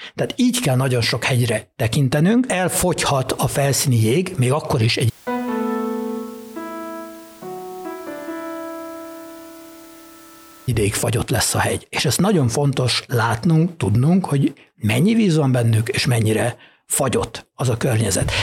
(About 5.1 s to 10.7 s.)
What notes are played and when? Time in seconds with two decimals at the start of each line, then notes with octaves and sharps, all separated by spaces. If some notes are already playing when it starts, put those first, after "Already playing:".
5.27 B3 B4
5.48 A3 A4
6.56 E4
7.42 F#3 F#4
7.85 E4
8.07 D4
8.28 E4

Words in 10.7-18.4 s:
ideig fagyott lesz a hegy. És ez nagyon fontos látnunk, tudnunk, hogy mennyi víz van bennük, és mennyire fagyott az a környezet.